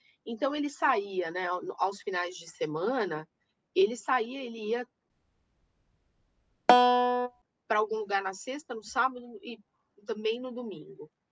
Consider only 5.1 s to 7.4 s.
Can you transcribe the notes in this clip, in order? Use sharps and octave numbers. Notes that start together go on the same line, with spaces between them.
B3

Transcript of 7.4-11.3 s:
para algum lugar na sexta, no sábado e também no domingo.